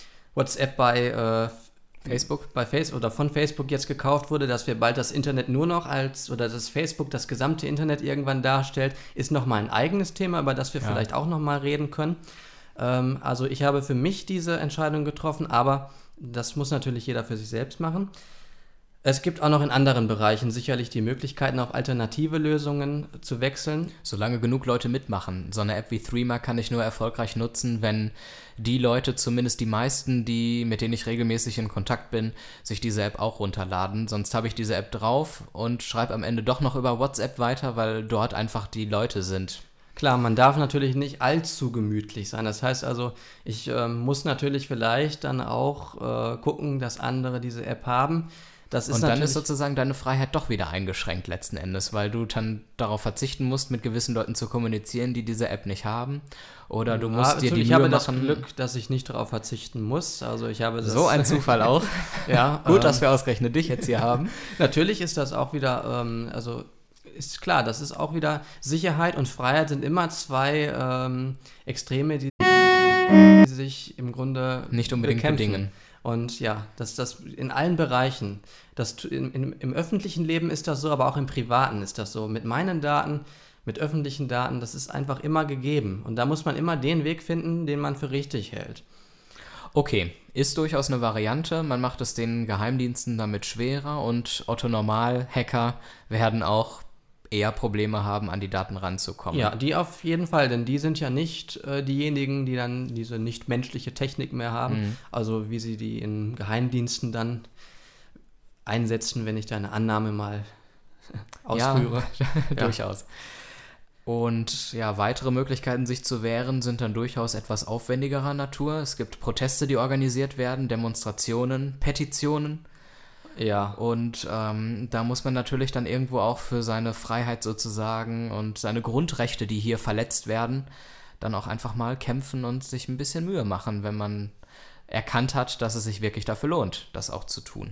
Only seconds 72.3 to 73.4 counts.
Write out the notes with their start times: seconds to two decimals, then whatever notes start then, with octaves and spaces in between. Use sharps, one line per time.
72.41 F#4
73.08 G3 D#4